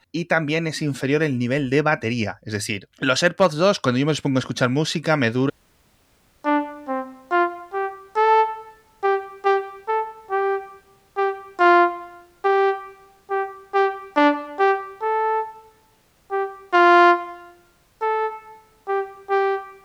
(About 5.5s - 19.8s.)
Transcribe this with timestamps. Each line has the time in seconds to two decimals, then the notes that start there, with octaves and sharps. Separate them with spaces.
6.45 D4
6.88 C4
7.31 F4
7.73 G4
8.16 A4
9.03 G4
9.45 G4
9.88 A4
10.31 G4
11.17 G4
11.59 F4
12.44 G4
13.30 G4
13.74 G4
14.16 D4
14.59 G4
15.02 A4
16.31 G4
16.73 F4
18.01 A4
18.88 G4
19.30 G4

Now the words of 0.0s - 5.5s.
Y también es inferior el nivel de batería. Es decir, los AirPods 2, cuando yo me pongo a escuchar música, me